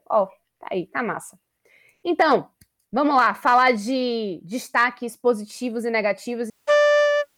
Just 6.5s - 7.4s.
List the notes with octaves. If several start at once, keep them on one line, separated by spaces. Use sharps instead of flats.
D5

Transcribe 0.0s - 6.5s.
Ó, tá aí, tá massa. Então, vamos lá, falar de destaques positivos e negativos.